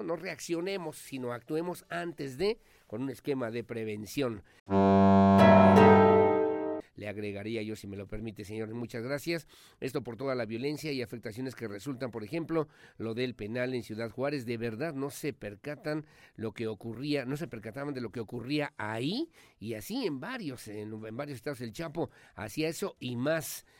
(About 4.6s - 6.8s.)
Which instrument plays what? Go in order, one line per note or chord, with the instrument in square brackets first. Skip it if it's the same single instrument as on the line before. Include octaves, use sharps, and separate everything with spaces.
[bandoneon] G2
[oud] D#2 F#3 E5
D#4 G4 A4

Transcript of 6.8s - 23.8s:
le agregaría yo, si me lo permite, señores. Muchas gracias. Esto por toda la violencia y afectaciones que resultan, por ejemplo, lo del penal en Ciudad Juárez. De verdad no se percatan lo que ocurría, no se percataban de lo que ocurría ahí y así en varios, en, en varios estados. El Chapo hacía eso y más